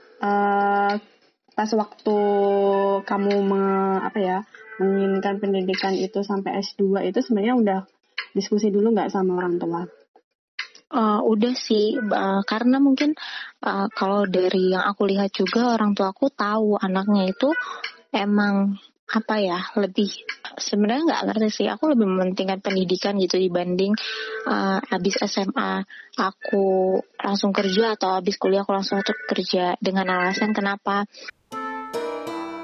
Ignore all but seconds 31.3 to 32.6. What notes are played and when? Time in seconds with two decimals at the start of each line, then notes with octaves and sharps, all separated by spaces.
31.52 C4 A4
31.93 E3 D4 D#4 A#4
32.27 G2 E4